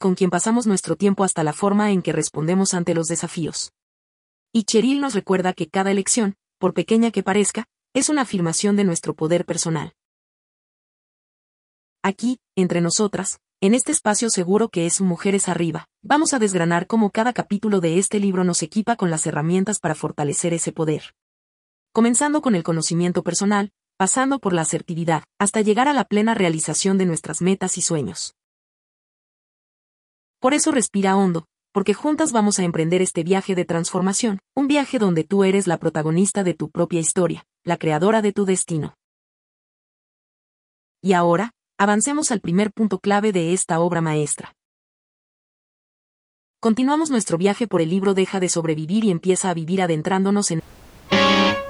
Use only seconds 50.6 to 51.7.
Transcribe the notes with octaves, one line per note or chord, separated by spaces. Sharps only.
G#2 G3 C#4 C#5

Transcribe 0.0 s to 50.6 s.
con quién pasamos nuestro tiempo hasta la forma en que respondemos ante los desafíos. Y Cheryl nos recuerda que cada elección, por pequeña que parezca, es una afirmación de nuestro poder personal. Aquí, entre nosotras, en este espacio seguro que es Mujeres Arriba, vamos a desgranar cómo cada capítulo de este libro nos equipa con las herramientas para fortalecer ese poder. Comenzando con el conocimiento personal, pasando por la asertividad, hasta llegar a la plena realización de nuestras metas y sueños. Por eso respira hondo, porque juntas vamos a emprender este viaje de transformación, un viaje donde tú eres la protagonista de tu propia historia, la creadora de tu destino. Y ahora, avancemos al primer punto clave de esta obra maestra. Continuamos nuestro viaje por el libro Deja de sobrevivir y empieza a vivir adentrándonos en